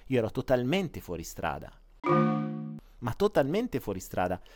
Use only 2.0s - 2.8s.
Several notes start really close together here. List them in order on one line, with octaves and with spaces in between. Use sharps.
D4 F4 D#3 A3